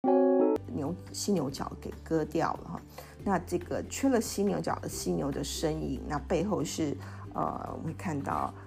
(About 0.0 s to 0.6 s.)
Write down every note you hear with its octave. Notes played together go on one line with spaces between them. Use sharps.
C4 F#4 C#5 G#5
D#4 A4